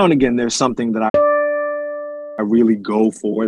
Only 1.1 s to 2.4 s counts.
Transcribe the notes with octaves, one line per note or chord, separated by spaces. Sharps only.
D5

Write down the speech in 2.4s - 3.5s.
really go for